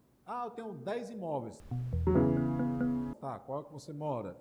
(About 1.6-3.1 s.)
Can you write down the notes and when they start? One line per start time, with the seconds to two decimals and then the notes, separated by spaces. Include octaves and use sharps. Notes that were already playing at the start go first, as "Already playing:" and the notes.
1.71 B2
1.93 E2
2.07 F#3
2.15 C#3 E3 B3
2.37 B3
2.59 B3
2.81 B3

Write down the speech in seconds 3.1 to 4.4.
Tá, qual é que você mora?